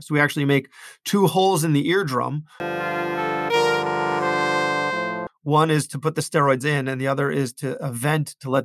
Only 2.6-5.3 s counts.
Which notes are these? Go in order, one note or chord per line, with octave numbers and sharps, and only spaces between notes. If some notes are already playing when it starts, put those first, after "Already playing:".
Already playing: G2 D3 F3
F4
A4
G2 D3 F3 A#4
A#4
C5
A2 F3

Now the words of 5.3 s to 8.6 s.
One is to put the steroids in, and the other is to vent to let